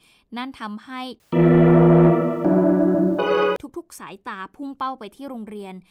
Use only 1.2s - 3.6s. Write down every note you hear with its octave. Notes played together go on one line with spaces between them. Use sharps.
E3 B3 F4 A#4 D5 E5
F#3 D4 E4
G#4 B4 C#5 D#6 F#6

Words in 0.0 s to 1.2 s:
นั่นทำให้